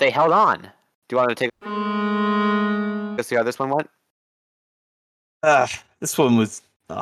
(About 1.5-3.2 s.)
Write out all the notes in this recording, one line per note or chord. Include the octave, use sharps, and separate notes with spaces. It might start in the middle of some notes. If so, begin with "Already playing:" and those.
G#3 A3